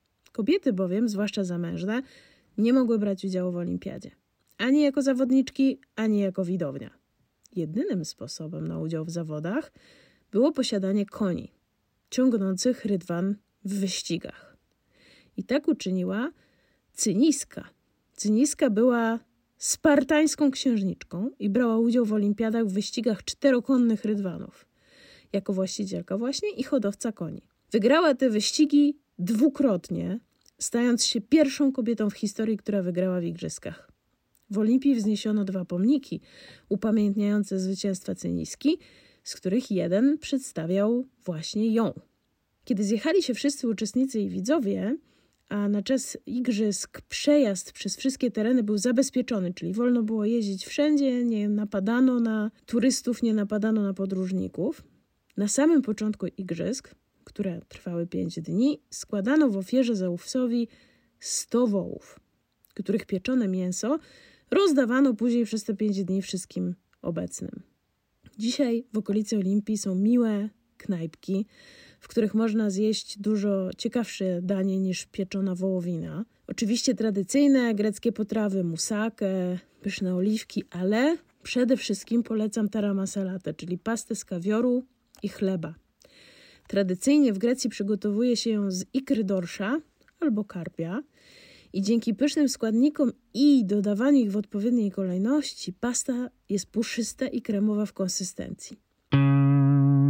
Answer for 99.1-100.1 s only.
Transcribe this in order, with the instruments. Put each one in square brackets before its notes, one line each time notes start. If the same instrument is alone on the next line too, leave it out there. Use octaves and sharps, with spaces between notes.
[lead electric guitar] C#3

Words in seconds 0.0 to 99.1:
Kobiety bowiem, zwłaszcza zamężne, nie mogły brać udziału w olimpiadzie. Ani jako zawodniczki, ani jako widownia. Jedynym sposobem na udział w zawodach było posiadanie koni, ciągnących rydwan w wyścigach. I tak uczyniła Cyniska. Cyniska była spartańską księżniczką i brała udział w olimpiadach w wyścigach czterokonnych rydwanów. Jako właścicielka właśnie i hodowca koni. Wygrała te wyścigi dwukrotnie, stając się pierwszą kobietą w historii, która wygrała w igrzyskach. W Olimpii wzniesiono dwa pomniki upamiętniające zwycięstwa Cyniski, z których jeden przedstawiał właśnie ją. Kiedy zjechali się wszyscy uczestnicy i widzowie, a na czas igrzysk przejazd przez wszystkie tereny był zabezpieczony, czyli wolno było jeździć wszędzie, nie napadano na turystów, nie napadano na podróżników. Na samym początku igrzysk które trwały pięć dni, składano w ofierze Zeusowi 100 wołów, których pieczone mięso rozdawano później przez te pięć dni wszystkim obecnym. Dzisiaj w okolicy Olimpii są miłe knajpki, w których można zjeść dużo ciekawsze danie niż pieczona wołowina. Oczywiście tradycyjne greckie potrawy, musake, pyszne oliwki, ale Przede wszystkim polecam taramasalatę, czyli pastę z kawioru i chleba. Tradycyjnie w Grecji przygotowuje się ją z ikry dorsza albo karpia i dzięki pysznym składnikom i dodawaniu ich w odpowiedniej kolejności pasta jest puszysta i kremowa w konsystencji.